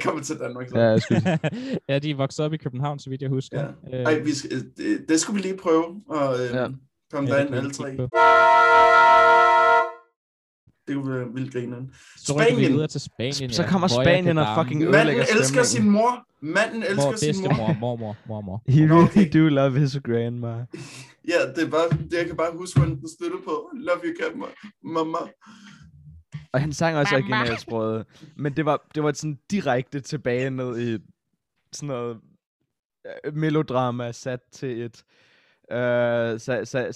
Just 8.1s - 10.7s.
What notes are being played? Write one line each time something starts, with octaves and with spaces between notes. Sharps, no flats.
F4 A#4 E5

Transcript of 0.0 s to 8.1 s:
kommer til Danmark. Så. ja, jeg skulle... ja, de er vokset op i København, så vidt jeg husker. Ja. Øh, Ej, vi skal, det, det skulle vi lige prøve. Og, øh, Ja. Komme Ja, kan alle tre.